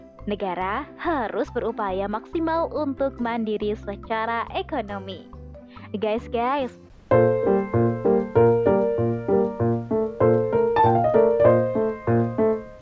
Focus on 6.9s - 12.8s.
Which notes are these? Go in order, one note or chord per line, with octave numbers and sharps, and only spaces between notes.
A#2 A4 C5
G3 A#3
A#2
G3 A#3
A#2 A#4
G3 A#3 A#4 D5
A#2
G3 A#3
A#2
A3
A#2 A4 C5
A3 A#4
A5
A#2 G5
F5
D#5
A3 A#4 D5
D5
A#2 C5 D#5
A3
A#2
A3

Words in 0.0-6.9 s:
Negara harus berupaya maksimal untuk mandiri secara ekonomi. Guys, guys,